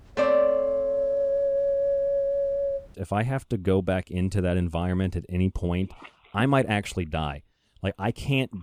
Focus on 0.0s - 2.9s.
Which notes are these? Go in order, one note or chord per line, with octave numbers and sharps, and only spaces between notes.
A3 C4 C#5 D5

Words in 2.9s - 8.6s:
If I have to go back into that environment at any point, I might actually die. Like I can't